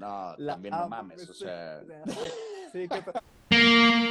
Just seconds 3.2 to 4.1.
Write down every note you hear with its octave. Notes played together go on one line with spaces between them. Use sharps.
A#3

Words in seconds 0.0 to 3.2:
No, también no mames, o sea. Sí,